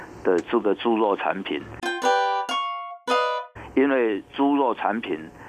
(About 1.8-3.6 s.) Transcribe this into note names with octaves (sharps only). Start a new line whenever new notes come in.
F4 G5
G4 B4 D5
F5 C#6
B4 D5 D#5 F5